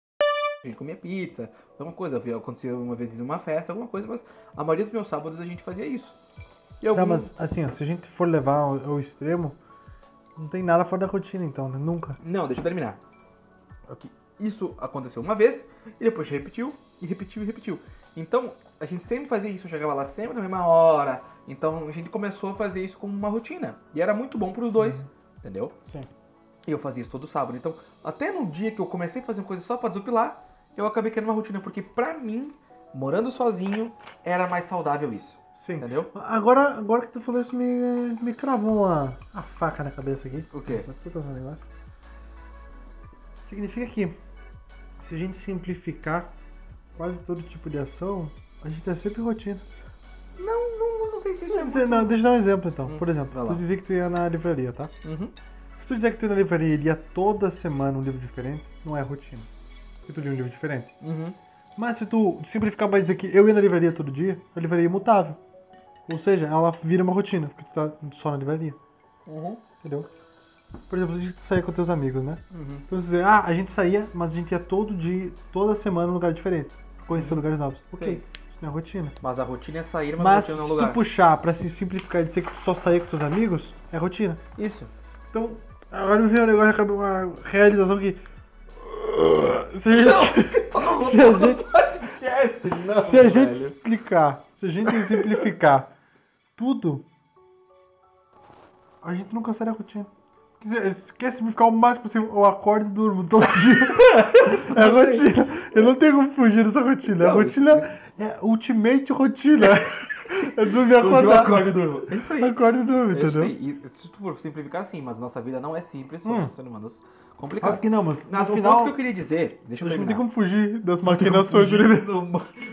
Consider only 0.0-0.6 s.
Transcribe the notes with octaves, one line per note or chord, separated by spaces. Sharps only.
D5